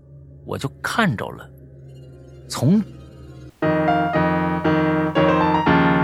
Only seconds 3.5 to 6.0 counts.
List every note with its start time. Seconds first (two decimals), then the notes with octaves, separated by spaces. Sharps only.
3.62 F2 D#3 D#5
3.88 F5
4.13 F2 D#3 D#5
4.64 F2 D#3
5.15 F2 D#3 C#5
5.28 C5
5.40 A5
5.54 A#5
5.66 D#2 C#3 F3 A5